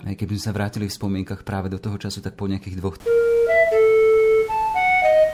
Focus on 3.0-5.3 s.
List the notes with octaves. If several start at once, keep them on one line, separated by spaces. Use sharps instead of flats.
A#4
E5
A4
A5
F#5
D#5